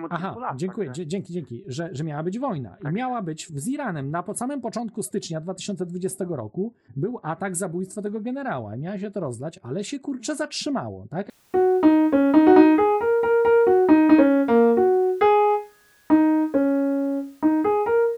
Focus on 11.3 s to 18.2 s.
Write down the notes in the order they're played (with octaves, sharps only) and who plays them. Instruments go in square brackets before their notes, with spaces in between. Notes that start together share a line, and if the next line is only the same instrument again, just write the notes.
[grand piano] F#4
D#4
C#4
D#4
F#4
D#4
G#4
A#4
A#4
A#4
F#4
D#4
D#4
C#4
A#3
F#4
G#4
D#4
C#4
D#4
G#4
A#4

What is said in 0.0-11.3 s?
Aha, lat, dziękuję, dzie- dzięki, dzięki, że, że miała być wojna. I miała być w- z Iranem na po samym początku stycznia 2020 roku był atak zabójstwa tego generała. Miała się to rozlać, ale się kurczę zatrzymało, tak?